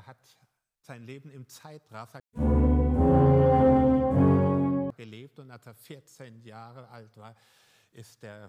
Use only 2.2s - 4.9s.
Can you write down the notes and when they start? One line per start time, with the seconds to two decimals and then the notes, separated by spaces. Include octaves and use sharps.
2.37 D2 C3 B3
2.95 E2 C#3 C4
3.54 D2 C3
4.12 F#2 C#3 C#4